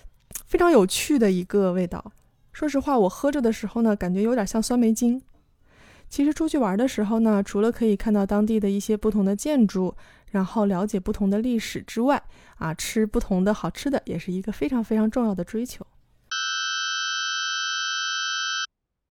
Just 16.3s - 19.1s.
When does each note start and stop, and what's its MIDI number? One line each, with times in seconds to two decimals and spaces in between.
16.32 18.65 88
16.32 18.65 90
16.32 18.65 91